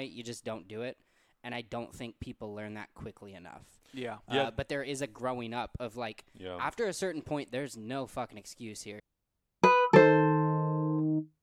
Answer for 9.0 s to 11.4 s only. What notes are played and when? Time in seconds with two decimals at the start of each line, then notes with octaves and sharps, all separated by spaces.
9.63 B4 D#6
9.93 D#3 A4 C5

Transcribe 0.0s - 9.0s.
You just don't do it. And I don't think people learn that quickly enough. Yeah. Uh, Yeah. but there is a growing up of like Yeah. after a certain point there's no fucking excuse here.